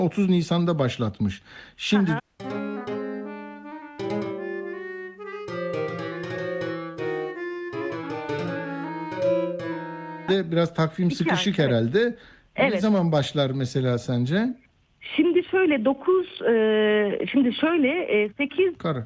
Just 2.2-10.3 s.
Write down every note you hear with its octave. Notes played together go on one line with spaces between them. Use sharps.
G3 C4
G#3 C#4
B3
G#3 C4
D4
D4
D#4
D4
G3 E4
G#3
G3
F4
F4
F#4
G#4
G4
G#4
F3 G4
D#3
F3
E3
F4
F3 F#4
E3
F3
E3
D#3 F#4
F4
C#3 E4
F4
E3 E4
C#4
D#3 D4
D3
F3
E3 C#4
D4
C#4
D#4
F#3
F3 E4
E3 E4
D#4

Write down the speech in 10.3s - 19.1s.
de biraz takvim İki sıkışık ay, evet. herhalde. Ne Evet. zaman başlar mesela sence? Şimdi şöyle 9 e, şimdi şöyle e, 8 Karar.